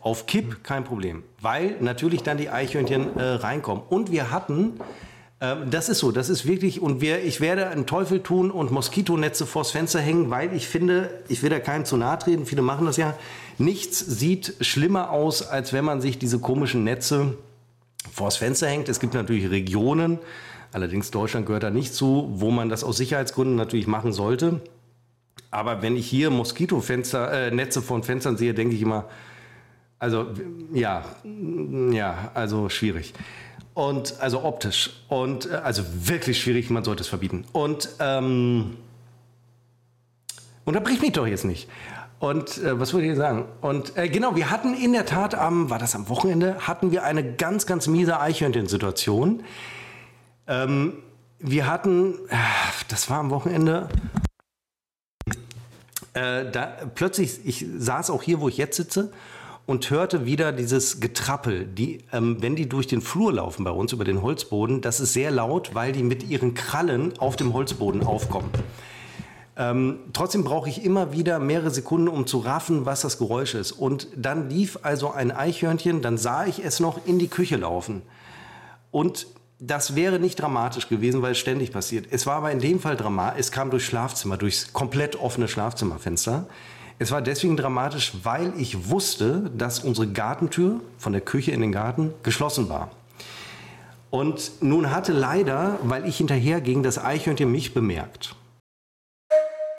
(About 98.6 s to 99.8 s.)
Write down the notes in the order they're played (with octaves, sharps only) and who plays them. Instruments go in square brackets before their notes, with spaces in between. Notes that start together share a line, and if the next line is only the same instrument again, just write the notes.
[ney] D#5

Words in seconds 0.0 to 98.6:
Auf Kipp kein Problem, weil natürlich dann die Eichhörnchen äh, reinkommen. Und wir hatten, ähm, das ist so, das ist wirklich, und wir, ich werde einen Teufel tun und Moskitonetze vors Fenster hängen, weil ich finde, ich will da keinem zu nahe treten, viele machen das ja, nichts sieht schlimmer aus, als wenn man sich diese komischen Netze vors Fenster hängt. Es gibt natürlich Regionen, allerdings Deutschland gehört da nicht zu, wo man das aus Sicherheitsgründen natürlich machen sollte. Aber wenn ich hier Moskitofenster, äh, Netze von Fenstern sehe, denke ich immer, also ja, ja, also schwierig. Und also optisch. Und äh, also wirklich schwierig, man sollte es verbieten. Und ähm, unterbrich mich doch jetzt nicht. Und äh, was wollte ich sagen? Und äh, genau, wir hatten in der Tat am, war das am Wochenende, hatten wir eine ganz, ganz miese Eichhörnchen-Situation. Ähm, wir hatten, das war am Wochenende, äh, da plötzlich, ich saß auch hier, wo ich jetzt sitze, und hörte wieder dieses Getrappel. Die, ähm, wenn die durch den Flur laufen bei uns über den Holzboden, das ist sehr laut, weil die mit ihren Krallen auf dem Holzboden aufkommen. Ähm, trotzdem brauche ich immer wieder mehrere Sekunden, um zu raffen, was das Geräusch ist. Und dann lief also ein Eichhörnchen, dann sah ich es noch in die Küche laufen. Und das wäre nicht dramatisch gewesen, weil es ständig passiert. Es war aber in dem Fall dramatisch. Es kam durchs Schlafzimmer, durchs komplett offene Schlafzimmerfenster. Es war deswegen dramatisch, weil ich wusste, dass unsere Gartentür von der Küche in den Garten geschlossen war. Und nun hatte leider, weil ich hinterher ging, das Eichhörnchen mich bemerkt.